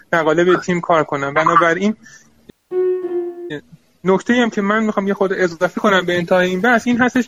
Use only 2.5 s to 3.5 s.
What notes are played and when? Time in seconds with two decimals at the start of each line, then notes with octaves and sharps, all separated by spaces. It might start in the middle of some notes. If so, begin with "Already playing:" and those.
2.72 F#4
3.03 F4